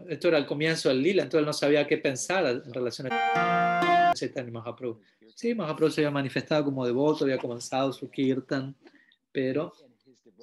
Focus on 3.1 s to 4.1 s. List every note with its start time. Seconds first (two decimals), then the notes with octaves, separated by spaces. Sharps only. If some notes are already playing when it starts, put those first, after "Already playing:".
Already playing: A#3 G5
3.35 F3 F5
3.82 F4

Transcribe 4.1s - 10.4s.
Chaitanya Mahaprabhu. Sí, Mahaprabhu se había manifestado como devoto, había comenzado su kirtan, pero